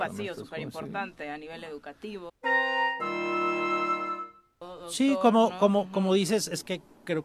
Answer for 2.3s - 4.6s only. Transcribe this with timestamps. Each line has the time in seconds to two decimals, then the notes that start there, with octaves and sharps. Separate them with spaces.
2.44 C4 B4 A#5
3.00 A#2 D#3 G3 F4 C6 E6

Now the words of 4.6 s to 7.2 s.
doctor, Sí, como, ¿no? como, como dices, es que creo